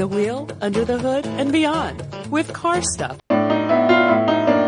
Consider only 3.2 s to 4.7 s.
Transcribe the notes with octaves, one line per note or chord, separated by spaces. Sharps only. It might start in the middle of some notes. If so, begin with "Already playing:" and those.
A2 D4
D#4
B3 E4
F4
A2 E4
D#4
A#3 D4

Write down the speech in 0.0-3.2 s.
the wheel, under the hood, and beyond with car stuff